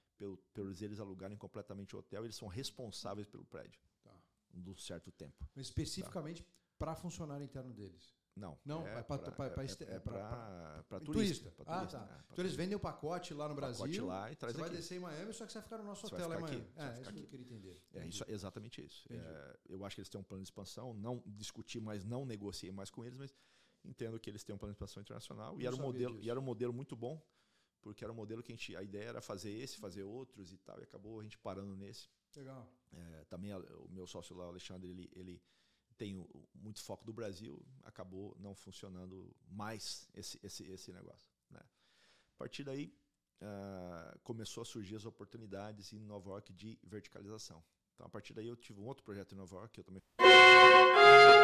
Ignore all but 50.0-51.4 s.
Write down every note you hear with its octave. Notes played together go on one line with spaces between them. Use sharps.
F#4 C5
G#4 F5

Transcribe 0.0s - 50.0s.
pelo, pelos eles alugarem completamente o hotel. Eles são responsáveis pelo prédio, Tá. um certo tempo. Mas especificamente para funcionário interno deles. Não. Não, é é, é pra- pra- pra Turista. turista. Ah, turista, tá. é, então eles vendem o pacote lá no Pacote Brasil. lá e traz Você vai aqui. descer em Miami, só que você vai ficar no nosso Você vai hotel lá em aqui, Miami. vai É, isso que eu aqui. queria entender. É, isso, é exatamente isso. É, eu acho que eles têm um plano de expansão, não discuti mais, não negociei mais com eles, mas entendo que eles têm um plano de expansão internacional. Não E era, um modelo, disso. e era um modelo muito bom, porque era um modelo que a gente. A ideia era fazer esse, fazer outros e tal, e acabou a gente parando nesse. Legal. É, também o meu sócio lá, o Alexandre, ele, ele tem muito foco do Brasil, acabou não funcionando mais esse, esse, esse negócio. Né? A partir daí, ah, começou a surgir as oportunidades em Nova York de verticalização. Então, a partir daí, eu tive um outro projeto em Nova York, que eu também